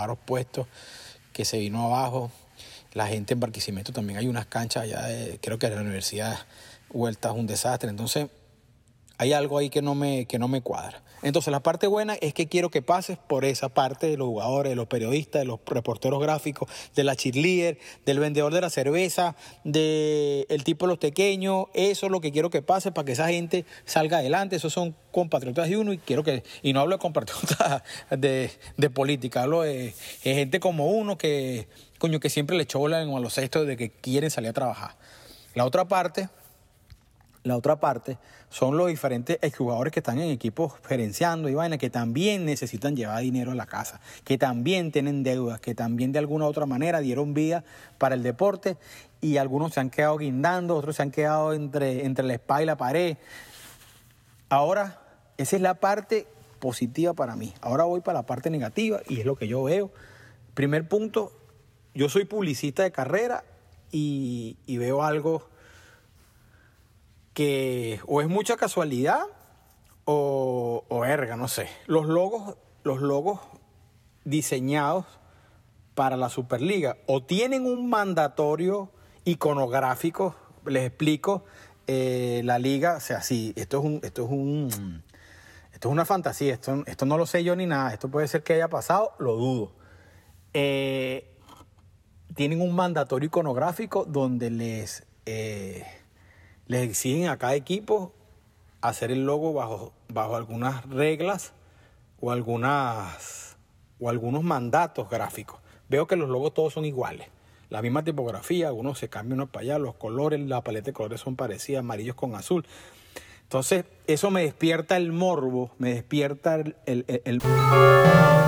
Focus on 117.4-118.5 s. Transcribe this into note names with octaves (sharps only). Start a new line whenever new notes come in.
C3 A4
G#4 E6 C#7
G4 C#5 F5 C#6
D5
D#3 F3 D4
C#3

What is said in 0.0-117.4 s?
aros puestos, que se vino abajo. La gente en Barquisimeto también hay unas canchas allá, de, creo que de la Universidad Vuelta es un desastre. Entonces, hay algo ahí que no me, que no me cuadra. Entonces, la parte buena es que quiero que pases por esa parte de los jugadores, de los periodistas, de los reporteros gráficos, de la cheerleader, del vendedor de la cerveza, del de tipo de los pequeños. Eso es lo que quiero que pase para que esa gente salga adelante. Esos son compatriotas de uno y quiero que, y no hablo de compatriotas de, de política, hablo de, gente como uno que, coño, que siempre le cholan a los estos de que quieren salir a trabajar. La otra parte la otra parte son los diferentes exjugadores que están en equipos gerenciando y vaina, que también necesitan llevar dinero a la casa, que también tienen deudas, que también de alguna u otra manera dieron vida para el deporte y algunos se han quedado guindando, otros se han quedado entre, entre la espada y la pared. Ahora, esa es la parte positiva para mí. Ahora voy para la parte negativa y es lo que yo veo. Primer punto, yo soy publicista de carrera y, veo algo que o es mucha casualidad o, o erga, no sé. Los logos, los logos diseñados para la Superliga o tienen un mandatorio iconográfico, les explico, eh, la liga, o sea, sí, esto es un, esto es un, esto es una fantasía, esto, esto no lo sé yo ni nada, esto puede ser que haya pasado, lo dudo. Eh, tienen un mandatorio iconográfico donde les eh, les exigen a cada equipo hacer el logo bajo, bajo algunas reglas o, algunas, o algunos mandatos gráficos. Veo que los logos todos son iguales. La misma tipografía, algunos se cambian unos para allá, los colores, la paleta de colores son parecidas, amarillos con azul. Entonces, eso me despierta el morbo, me despierta el, el, el